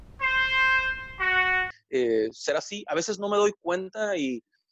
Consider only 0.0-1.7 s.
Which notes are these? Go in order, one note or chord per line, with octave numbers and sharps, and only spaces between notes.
C5
F#4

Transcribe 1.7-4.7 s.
eh, ser así. A veces no me doy cuenta y